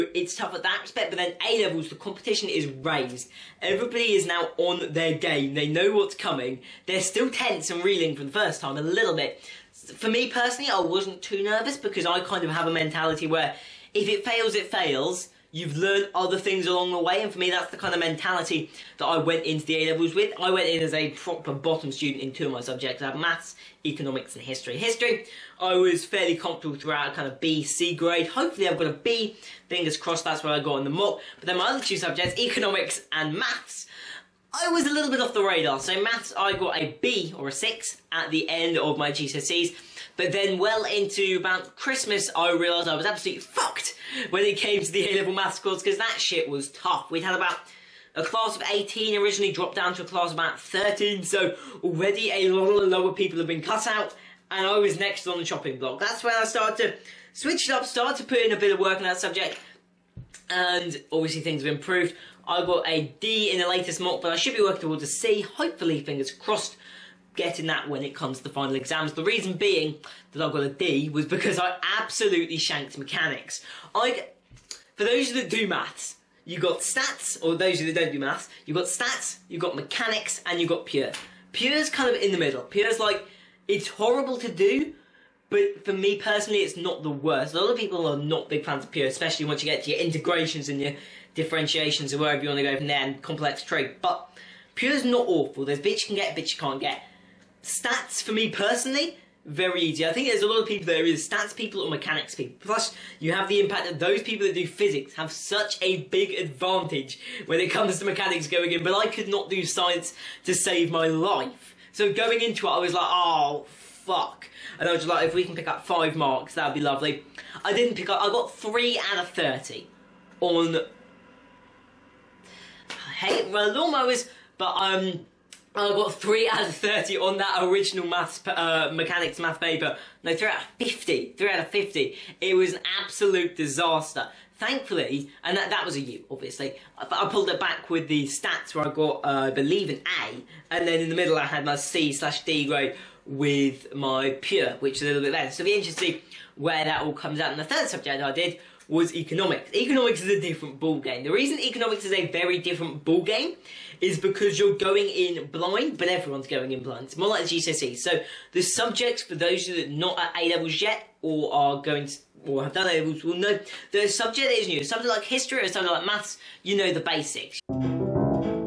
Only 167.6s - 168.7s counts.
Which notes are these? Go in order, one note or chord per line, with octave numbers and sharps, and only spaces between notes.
C3
E3
G3
C#2
E3
A3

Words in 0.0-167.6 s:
it's tough at that respect. But then A levels, the competition is raised. Everybody is now on their game. They know what's coming. They're still tense and reeling from the first time a little bit. For me personally, I wasn't too nervous because I kind of have a mentality where if it fails, it fails You've learned other things along the way, and for me, that's the kind of mentality that I went into the A levels with. I went in as a proper bottom student in two of my subjects. I have maths, economics, and history. History, I was fairly comfortable throughout, kind of B, C grade. Hopefully, I've got a B. Fingers crossed, that's where I got in the mock. But then my other two subjects, economics and maths, I was a little bit off the radar. So maths, I got a B or a 6 at the end of my GCSEs. But then well into about Christmas, I realised I was absolutely fucked when it came to the A-level maths course because that shit was tough. We'd had about a class of 18 originally dropped down to a class of about 13, so already a lot of lower people have been cut out, and I was next on the chopping block. That's when I started to switch it up, start to put in a bit of work on that subject, and obviously things have improved. I got a D in the latest mock, but I should be working towards a C, hopefully, fingers crossed, getting that when it comes to the final exams. The reason being that I got a D was because I absolutely shanked mechanics. I, for those that do maths, you got stats, or those that don't do maths, you got stats, you got mechanics, and you got pure. Pure's kind of in the middle. Pure's like, it's horrible to do, but for me personally, it's not the worst. A lot of people are not big fans of pure, especially once you get to your integrations and your differentiations and wherever you want to go from there and complex trig. But pure's not awful. There's bits you can get, bits you can't get. Stats, for me personally, very easy. I think there's a lot of people there is stats people or mechanics people. Plus, you have the impact that those people that do physics have such a big advantage when it comes to mechanics going in, but I could not do science to save my life. So going into it, I was like, oh, fuck. And I was like, if we can pick up five marks, that'd be lovely. I didn't pick up, I got three out of 30 on, I hate well, lawnmowers, but um, I got 3 out of 30 on that original maths, uh, mechanics math paper. No, 3 out of 50. 3 out of 50. It was an absolute disaster. Thankfully, and that, that was a U, obviously, I, I pulled it back with the stats where I got, uh, I believe, an A, and then in the middle I had my C slash D grade with my pure, which is a little bit better. So it'll be interesting where that all comes out. And the third subject I did was economics. Economics is a different ball game. The reason economics is a very different ball game is because you're going in blind, but everyone's going in blind. It's more like the GCSE. So the subjects for those that are not at A levels yet or are going to or have done A levels will know the subject is new. Something like history or something like maths, you know the basics.